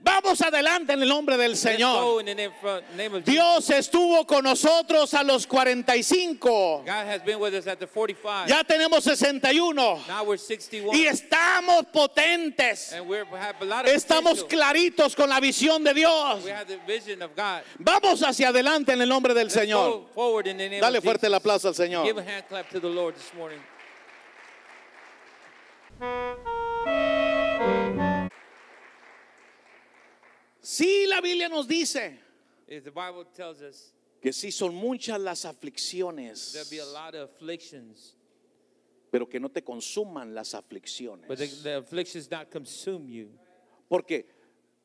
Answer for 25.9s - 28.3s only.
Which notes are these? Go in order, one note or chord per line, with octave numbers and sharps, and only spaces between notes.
B3
A#4
C#4 D#5 E5
G3 A#3 B4
F#2 C#4 D4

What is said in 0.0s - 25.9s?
vamos adelante en el nombre del Señor. name, name. Dios estuvo con nosotros a los 45, God has been with us at the 45. ya tenemos 61 Now we're 61. y estamos potentes, and we have a lot of estamos claritos con la visión de Dios. We have the vision of God. Vamos hacia adelante en el nombre del Let's Señor. go forward in the name Dale fuerte el aplauso al Give a Señor. hand clap to the Lord this morning.